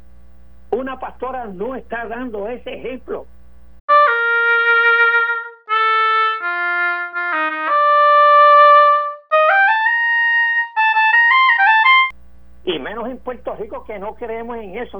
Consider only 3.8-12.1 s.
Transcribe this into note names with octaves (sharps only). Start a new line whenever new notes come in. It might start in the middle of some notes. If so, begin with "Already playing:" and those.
D5
A#4
A4
F4
F4
D#4
D#4
D5
D#5
G5
A5
A#5
A5
A5
A#5
C6
A#5
G5
A5
C6